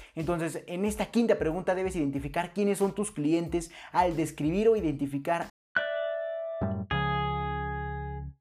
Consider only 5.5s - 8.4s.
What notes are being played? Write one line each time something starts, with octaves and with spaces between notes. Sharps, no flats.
D5 E5 F#6
F#2 A2 G3
C#2 C#3 F3 G#4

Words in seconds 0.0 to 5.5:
Entonces, en esta quinta pregunta debes identificar quiénes son tus clientes al describir o identificar